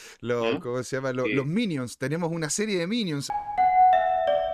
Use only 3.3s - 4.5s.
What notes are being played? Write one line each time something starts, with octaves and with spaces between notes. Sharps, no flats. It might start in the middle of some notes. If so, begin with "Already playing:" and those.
Already playing: G#5
F#5
E5
D5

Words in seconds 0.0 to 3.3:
Los, ¿Ah? ¿Cómo se llama? Los, minions. Tenemos una serie de minions.